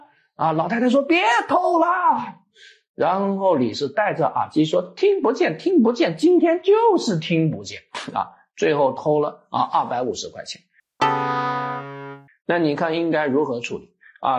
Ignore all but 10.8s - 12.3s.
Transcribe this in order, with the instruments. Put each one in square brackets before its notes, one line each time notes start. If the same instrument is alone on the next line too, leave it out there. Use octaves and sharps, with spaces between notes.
[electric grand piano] C#3 D#6 [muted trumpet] B3 [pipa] G4 A4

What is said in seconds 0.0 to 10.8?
啊，老太太说：“别偷了！”然后李四戴着耳机说：“听不见，听不见，今天就是听不见。”啊，最后偷了啊二百五十块钱。